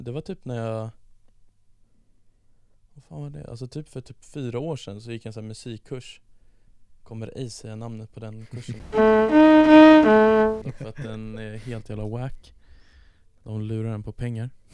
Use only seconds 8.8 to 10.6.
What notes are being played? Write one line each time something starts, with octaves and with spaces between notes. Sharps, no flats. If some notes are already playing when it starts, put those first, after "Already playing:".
A3
D#4
D#4
A3